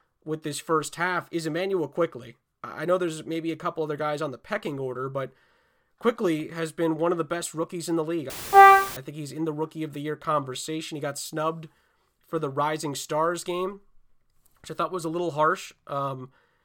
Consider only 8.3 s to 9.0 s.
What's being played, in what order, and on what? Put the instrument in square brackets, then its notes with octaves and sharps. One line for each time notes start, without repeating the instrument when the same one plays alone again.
[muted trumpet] G4